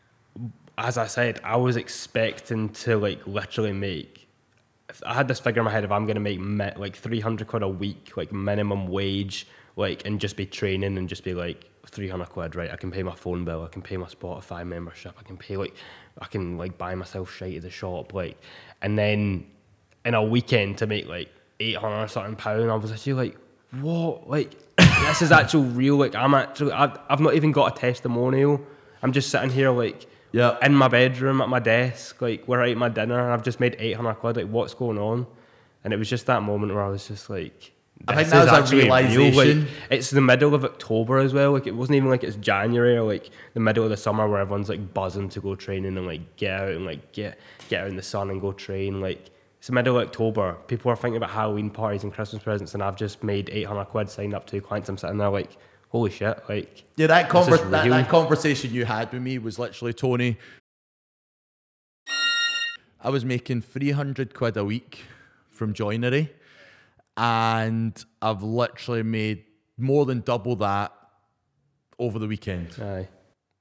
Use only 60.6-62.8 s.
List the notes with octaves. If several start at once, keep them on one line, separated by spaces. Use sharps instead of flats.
F6 A#6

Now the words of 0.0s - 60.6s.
as I said, I was expecting to like literally make. I had this figure in my head if I'm going to make mi- like 300 quid a week, like minimum wage, like, and just be training and just be like 300 quid, right? I can pay my phone bill, I can pay my Spotify membership, I can pay like, I can like buy myself shit at the shop, like, and then in a weekend to make like 800 or something pound, I was actually like, what? Like, this is actual real, like, I'm actually, I've, I've not even got a testimonial. I'm just sitting here like, Yeah. in my bedroom at my desk, like we're eating my dinner, and I've just made 800 quid. Like, what's going on? And it was just that moment where I was just like, I think this that is was a actually real. realisation. Like, it's the middle of October as well. Like, it wasn't even like it's January or like the middle of the summer where everyone's like buzzing to go training and like get out and like get get out in the sun and go train. Like, it's the middle of October. People are thinking about Halloween parties and Christmas presents, and I've just made 800 quid, signed up two clients. I'm sitting there like, holy shit! Like, Yeah, that, conver- that, that conversation you had with me was literally Tony.